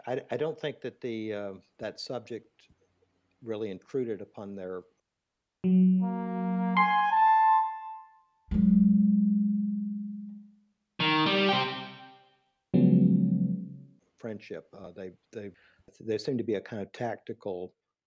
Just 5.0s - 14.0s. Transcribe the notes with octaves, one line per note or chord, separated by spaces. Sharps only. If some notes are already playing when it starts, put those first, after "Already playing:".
F#3
A#3
G#5 C6
A5
F#3 G#3
D#3
G3
C4 G4
C#3 F3 F#3 G#3 B3 C#4